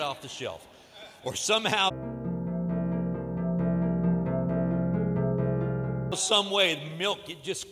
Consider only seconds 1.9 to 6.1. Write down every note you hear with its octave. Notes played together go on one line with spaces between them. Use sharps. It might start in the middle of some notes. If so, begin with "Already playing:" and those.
Already playing: C2 C3
A#3
F3
C3
C2
A#3
F3
C3
C2
A#3
F3
C3
C2
F4
G#3
C3
C2
F4
G#3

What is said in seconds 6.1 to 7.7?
some way, milk, it just